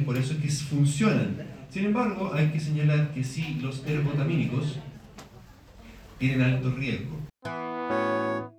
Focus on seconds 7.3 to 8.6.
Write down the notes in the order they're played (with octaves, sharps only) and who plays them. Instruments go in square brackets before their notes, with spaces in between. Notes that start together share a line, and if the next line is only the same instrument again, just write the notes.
[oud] E3 [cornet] B3
[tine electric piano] A2 C#4 F#4 [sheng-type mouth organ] C#5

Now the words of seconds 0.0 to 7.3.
por eso es que funcionan. Sin embargo, hay que señalar que si los ergotamínicos tienen alto riesgo,